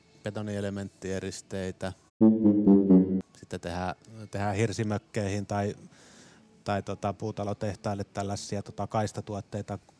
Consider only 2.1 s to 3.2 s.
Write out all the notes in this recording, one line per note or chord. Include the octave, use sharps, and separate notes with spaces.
A2
G#2
G2
F#2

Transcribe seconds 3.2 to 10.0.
sitten tehdään, tehdään hirsimökkeihin tai, tai tota puutalotehtaille tällaisia tota kaistatuotteita,